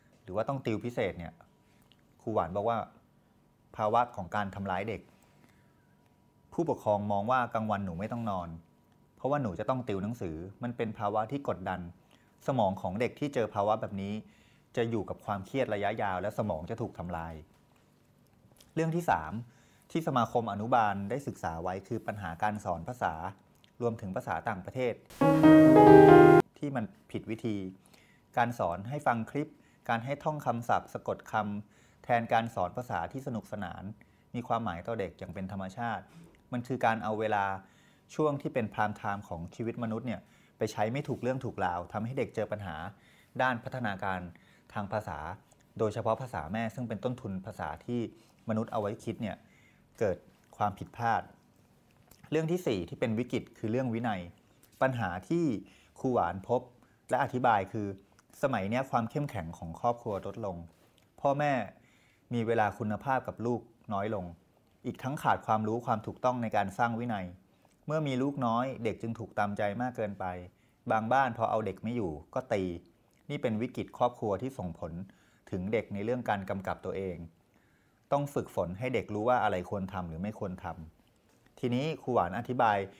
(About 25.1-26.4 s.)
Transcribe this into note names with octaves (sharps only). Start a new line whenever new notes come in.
D#3 C#4
D#3 D#4
C3
G#4
D#3 G4
D#3 F4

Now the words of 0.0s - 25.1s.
หรือว่าต้องติวพิเศษเนี่ยครูหวานบอกว่าภาวะของการทำร้ายเด็กผู้ปกครองมองว่ากลางวันหนูไม่ต้องนอนเพราะว่าหนูจะต้องติวหนังสือ มันเป็นภาวะที่กดดันสมองของเด็กที่เจอภาวะแบบนี้จะอยู่กับความเครียดระยะยาว และสมองจะถูกทำลายเรื่องที่ 3 ที่สมาคมอนุบาลได้ศึกษาไว้คือปัญหาการสอนภาษา รวมถึงภาษาต่างประเทศ